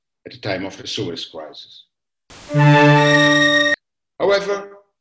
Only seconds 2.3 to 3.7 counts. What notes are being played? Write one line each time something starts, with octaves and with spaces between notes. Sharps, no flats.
D3 D4 A5
A#6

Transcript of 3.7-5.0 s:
However,